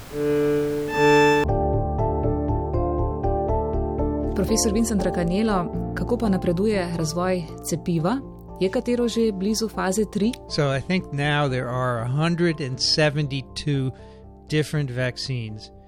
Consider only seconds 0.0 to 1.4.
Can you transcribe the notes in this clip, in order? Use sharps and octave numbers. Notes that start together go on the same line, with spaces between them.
D3
D3 A5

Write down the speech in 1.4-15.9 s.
Profesor Vincent Rakanjelo, kako pa napreduje razvoj cepiva? Je katero že blizu faze 3? So I think now there are 172 different vaccines